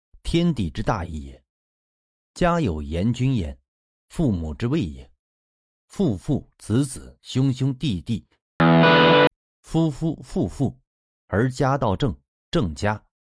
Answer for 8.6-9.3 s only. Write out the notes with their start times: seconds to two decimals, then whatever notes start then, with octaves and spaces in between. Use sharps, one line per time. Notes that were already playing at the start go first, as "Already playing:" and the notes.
Already playing: E2
8.83 D3 B4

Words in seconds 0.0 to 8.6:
天地之大义也。家有严君焉，父母之谓也。父父子子，兄兄弟弟，